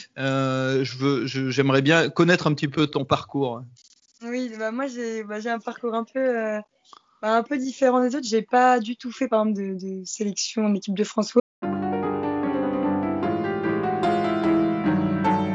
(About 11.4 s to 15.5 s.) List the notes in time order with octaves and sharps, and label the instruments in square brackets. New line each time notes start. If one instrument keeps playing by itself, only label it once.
[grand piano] G2 D3 G3 F4
F4
F#4
A#4
G2 D3 G3 G#4
D4
G2 D3 G3 C#4
C4
B3
C4
G2 D3 G3 D4
E4
A2 E3 G#3 F4
G4
A2 E3 G#3 G4
F#4
A2 E3 G#3 F4
E4
A2 E3 G#3 E4
G2 D#3 F#3
G2 D#3 F#3 A4